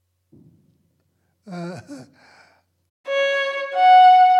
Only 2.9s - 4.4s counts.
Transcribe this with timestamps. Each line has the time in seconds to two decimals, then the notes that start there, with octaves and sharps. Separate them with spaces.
3.09 C#5
3.75 F#5